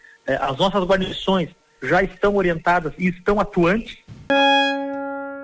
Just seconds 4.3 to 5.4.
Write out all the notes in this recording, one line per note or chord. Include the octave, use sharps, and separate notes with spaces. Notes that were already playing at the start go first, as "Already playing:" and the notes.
Already playing: C#4 G#5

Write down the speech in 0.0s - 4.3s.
Uh, as nossas guarnições já estão orientadas e estão atuantes,